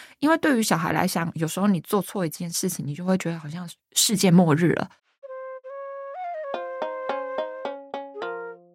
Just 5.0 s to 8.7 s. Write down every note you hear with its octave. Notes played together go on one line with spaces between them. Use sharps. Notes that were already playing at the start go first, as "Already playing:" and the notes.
C#5
C5
C5
C#5
F#5
F5
D#5
C#5
F4 C5
D#4
C#4
D#4
C#4
C#4
G#4
F3 A#4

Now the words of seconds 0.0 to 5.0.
因为对于小孩来讲，有时候你做错一件事情，你就会觉得好像世界末日了。